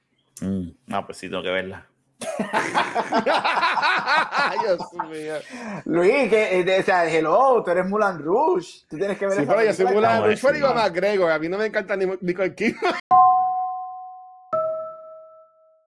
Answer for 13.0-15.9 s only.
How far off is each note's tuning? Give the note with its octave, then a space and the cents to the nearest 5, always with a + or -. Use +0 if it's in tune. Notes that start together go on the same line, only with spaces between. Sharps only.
F#5 +0 C6 +0
D#5 +40 E6 +0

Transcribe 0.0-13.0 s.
Mm, No, pues sí, tengo que verla. Dios mío. Luis, que, eh, de- o sea, hello, tú eres Mulan Rouge. Tú tienes que ver Sí, pero yo soy. Mulan Rouge, pero digo buenísima. McGregor. A mí no me encanta ni Nicole Kidman.